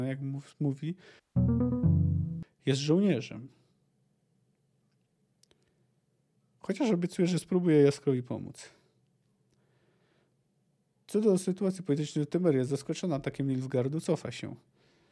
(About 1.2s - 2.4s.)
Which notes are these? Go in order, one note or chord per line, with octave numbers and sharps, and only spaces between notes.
E2 B2 F#3
A#3
B3
B3
F#2 C#3 E3